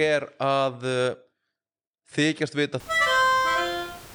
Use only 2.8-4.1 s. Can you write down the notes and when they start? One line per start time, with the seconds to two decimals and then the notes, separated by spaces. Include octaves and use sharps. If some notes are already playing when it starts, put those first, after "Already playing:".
2.89 E5
3.01 D5
3.06 C5
3.46 E4
3.56 F4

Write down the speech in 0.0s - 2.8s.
er að uh, þykjast vita